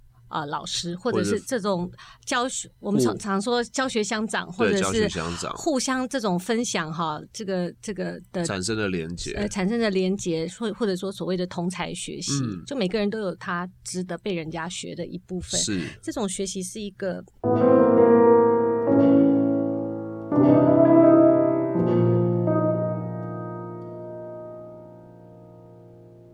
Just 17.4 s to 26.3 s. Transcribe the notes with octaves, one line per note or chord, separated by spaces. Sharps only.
A2 E3 B3
C4
A#3
A#3
A2 E3 C#4
C3 E3 D4
D#4
E4
E4
D#4
A#2 F3
D#4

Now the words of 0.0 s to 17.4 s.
啊、呃，老师或者是这种教学，我们常常说教学相长，或者是互相这种分享哈，这个这个的产生的连接，呃，产生的连接，或或者说所谓的同才学习，嗯、就每个人都有他值得被人家学的一部分。是这种学习是一个，